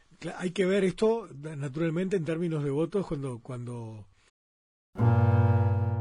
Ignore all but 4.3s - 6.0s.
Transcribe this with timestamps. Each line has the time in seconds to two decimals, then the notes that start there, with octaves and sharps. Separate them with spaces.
4.96 G2 A#2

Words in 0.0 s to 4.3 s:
Hay que ver esto naturalmente en términos de votos cuando cuando